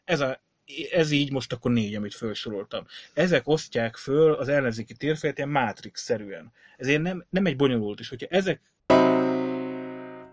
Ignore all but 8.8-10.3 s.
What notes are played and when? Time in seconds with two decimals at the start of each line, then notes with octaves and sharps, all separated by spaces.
8.90 C3 F#3 C4 D#4 E5 B5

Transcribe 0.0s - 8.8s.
Ez a ez így most akkor négy, amit felsoroltam. Ezek osztják föl az ellenzéki térfélet ilyen Matrix-szerűen. Ezért nem, nem egy bonyolult, és hogyha ezek